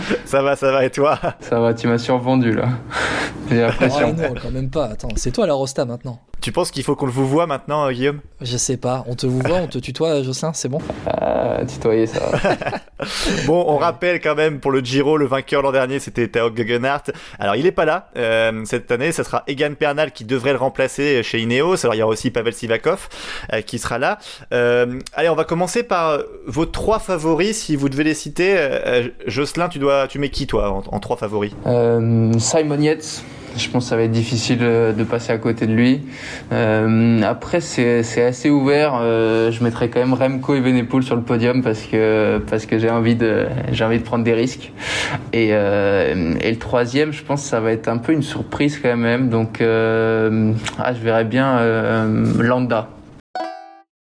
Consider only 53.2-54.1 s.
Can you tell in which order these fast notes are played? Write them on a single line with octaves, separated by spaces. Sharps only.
F#5 E4 G4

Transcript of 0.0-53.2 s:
Ça va, ça va et toi? Ça va, tu m'as survendu là. J'ai Oh l'impression. non, quand même pas. Attends, c'est toi la Rosta maintenant. Tu penses qu'il faut qu'on le vous voit maintenant, euh, Guillaume? Je sais pas, on te vous voit, on te tutoie, Jocelyn, c'est bon? Ah, tutoyer ça va. Bon, on rappelle quand même pour le Giro, le vainqueur l'an dernier, c'était Tao Gegenhardt. Alors, il est pas là euh, cette année. Ça sera Egan Pernal qui devrait le remplacer chez Ineos. Alors, il y aura aussi Pavel Sivakov euh, qui sera là. Euh, allez, on va commencer par vos trois favoris, si vous devez les citer. Euh, Jocelyn, tu dois, tu mets qui toi en, en trois favoris? Euh, Simon Yates, je pense que ça va être difficile euh, de passer à côté de lui. Euh, après, c'est assez ouvert. Euh, je mettrai quand même Remco et Venepool sur le podium parce que parce que j'ai envie de j'ai envie de prendre des risques. Et, euh, et le troisième, je pense que ça va être un peu une surprise quand même. Donc, euh, ah, je verrais bien euh, Landa.